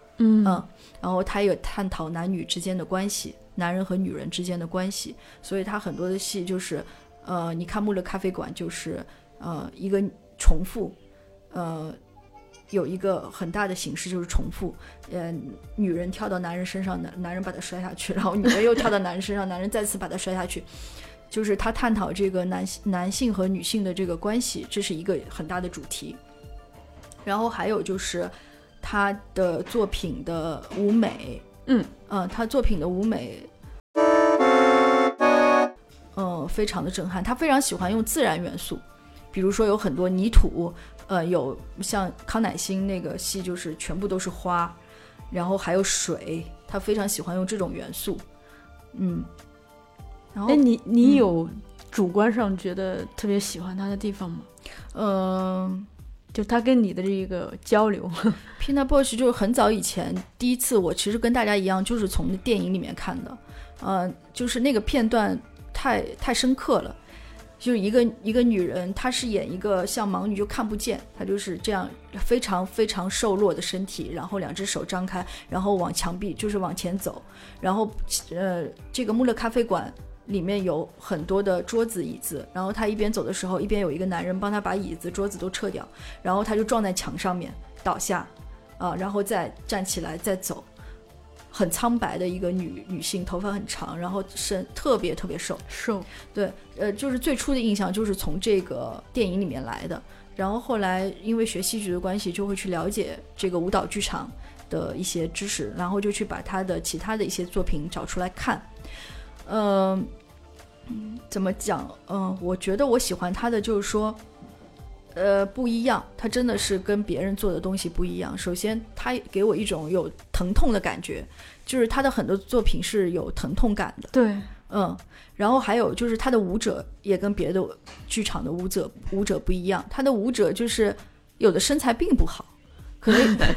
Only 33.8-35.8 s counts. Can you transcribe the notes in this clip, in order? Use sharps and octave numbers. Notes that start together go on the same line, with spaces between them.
D#4 E4 A4 D5
C4 C#4 F#4 A4 F5
B3 D4 F#4 C#5 D#5 G#5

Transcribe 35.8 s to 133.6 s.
呃，非常的震撼，他非常喜欢用自然元素，比如说有很多泥土。呃，有像康乃馨那个戏，就是全部都是花，然后还有水，他非常喜欢用这种元素。嗯，然后，哎，你你有主观上觉得特别喜欢他的地方吗？嗯，就他跟你的这个交流。Pina Bausch 就是很早以前第一次，我其实跟大家一样，就是从电影里面看的。呃，就是那个片段太太深刻了。就是一个一个女人，她是演一个像盲女，就看不见，她就是这样非常非常瘦弱的身体，然后两只手张开，然后往墙壁就是往前走，然后呃，这个穆勒咖啡馆里面有很多的桌子椅子，然后她一边走的时候，一边有一个男人帮她把椅子桌子都撤掉，然后她就撞在墙上面倒下，啊，然后再站起来再走。很苍白的一个女女性，头发很长，然后身特别特别瘦瘦。对，呃，就是最初的印象就是从这个电影里面来的。然后后来因为学戏剧的关系，就会去了解这个舞蹈剧场的一些知识，然后就去把他的其他的一些作品找出来看。嗯，怎么讲？嗯，我觉得我喜欢他的就是说。呃，不一样，他真的是跟别人做的东西不一样。首先，他给我一种有疼痛的感觉，就是他的很多作品是有疼痛感的。对，嗯，然后还有就是他的舞者也跟别的剧场的舞者舞者不一样，他的舞者就是有的身材并不好，可能